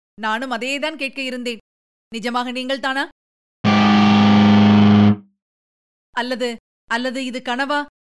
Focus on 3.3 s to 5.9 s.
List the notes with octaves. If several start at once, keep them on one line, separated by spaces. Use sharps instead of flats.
G#2 G4